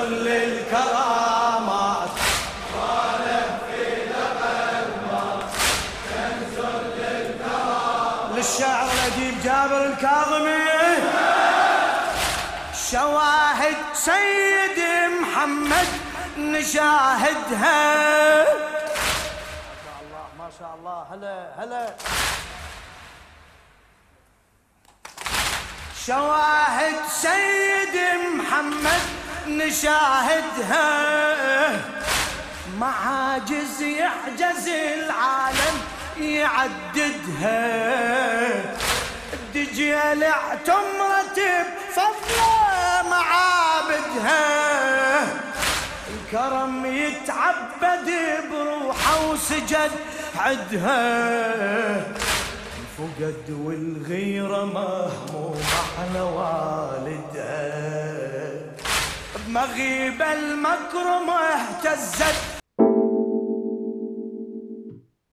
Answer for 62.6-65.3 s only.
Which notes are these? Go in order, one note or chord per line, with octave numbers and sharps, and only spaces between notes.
A3 A#3 C#4 E4 G4 A4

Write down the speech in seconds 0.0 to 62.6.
للكرامات. للشاعر الأديب جابر الكاظمي. شواهد سيد محمد نشاهدها. ما شاء الله ما شاء الله. هلا هلا. شواهد سيد محمد نشاهدها. معاجز يعجز العالم يعددها. الدجيل اعتمرت بفضل معابدها. الكرم يتعبد بروحه وسجد عدها. الفقد والغيرة مهمومة على والدها بمغيب المكرمة اهتزت